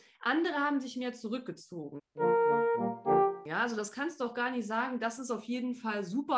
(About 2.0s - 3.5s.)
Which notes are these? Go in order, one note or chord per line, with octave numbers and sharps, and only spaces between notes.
D3 F3 A#3 A#4
D3 A#3
A#2 G3 A#3
D3 F3 A#3 G4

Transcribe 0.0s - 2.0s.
Andere haben sich mehr zurückgezogen.